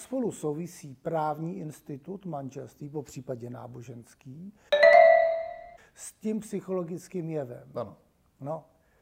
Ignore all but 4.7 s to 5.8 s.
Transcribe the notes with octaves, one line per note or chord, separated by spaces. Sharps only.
D5
E5
F5